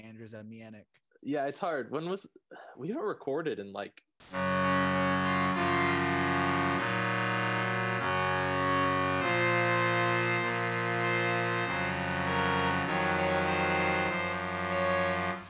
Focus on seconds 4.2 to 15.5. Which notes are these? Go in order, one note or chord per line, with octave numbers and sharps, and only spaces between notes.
F#2 C#3 F#3
C#4
C#4
F4
F#2 C#3 F3 F4
A#2 F#3 D#4
F#2 C#3 F#3 C#4
A#2 F3 C5
A#2 F3
C5
F2 C#3 F#3
A#4
F2 D#3 F#3 C#5
C#5
C5
F#2 F3
C#5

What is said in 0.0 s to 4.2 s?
Andrew Zemianic. yeah, it's hard. When was we haven't recorded in like